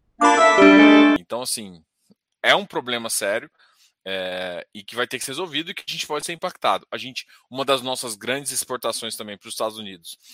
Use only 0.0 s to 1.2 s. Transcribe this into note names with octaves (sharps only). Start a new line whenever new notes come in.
A#2 A#3 D4 B5 D6
A4 E5
G3 D4 G4
G#3 A3 A4